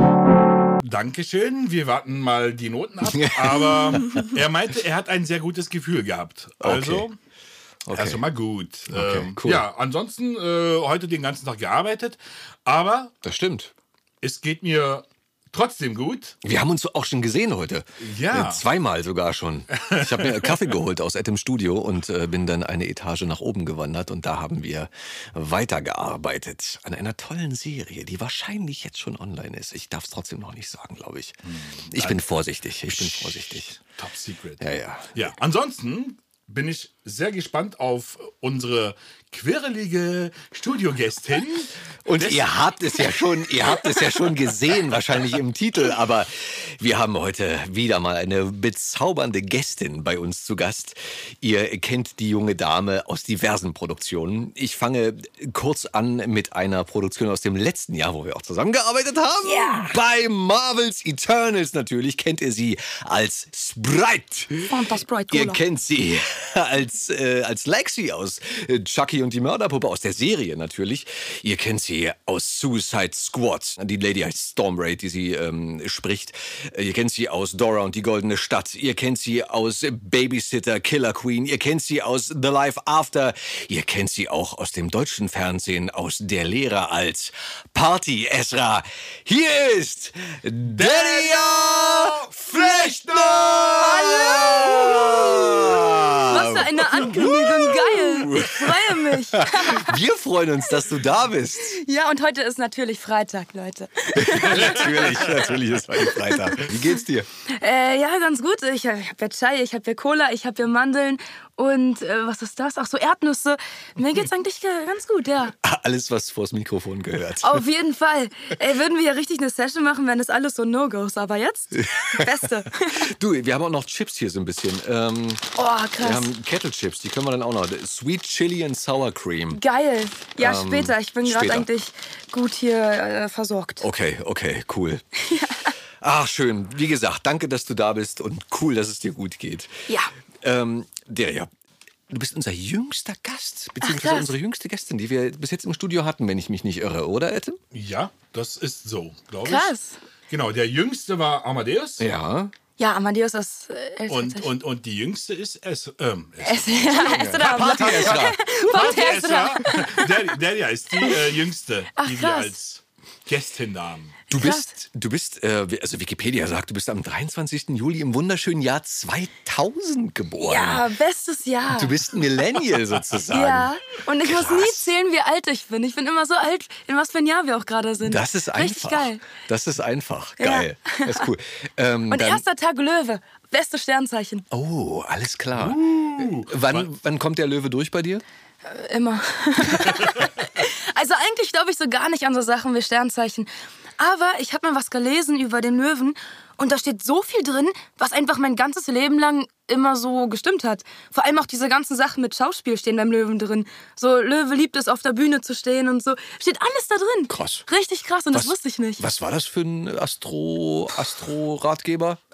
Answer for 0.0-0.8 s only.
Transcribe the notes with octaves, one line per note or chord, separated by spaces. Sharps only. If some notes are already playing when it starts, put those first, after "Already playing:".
Already playing: D3 F#3 A3 C4
F#3 A3 C4